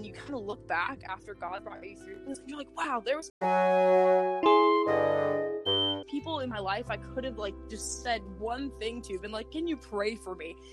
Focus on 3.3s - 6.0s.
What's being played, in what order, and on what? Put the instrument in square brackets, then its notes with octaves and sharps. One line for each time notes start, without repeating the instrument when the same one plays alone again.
[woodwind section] F#3 [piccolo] G#5
[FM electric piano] E4 G#4 [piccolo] C6
[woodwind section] G2 D3 [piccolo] D#5
[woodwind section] G2 [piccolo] G7